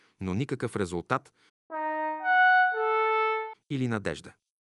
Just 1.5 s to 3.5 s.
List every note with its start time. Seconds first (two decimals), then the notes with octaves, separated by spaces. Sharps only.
1.72 D#4
2.23 F#5
2.75 A4